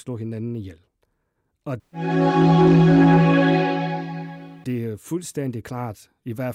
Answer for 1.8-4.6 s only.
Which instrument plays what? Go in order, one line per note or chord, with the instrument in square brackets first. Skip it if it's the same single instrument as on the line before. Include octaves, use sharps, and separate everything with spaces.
[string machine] E3 C#4 F#4 G#5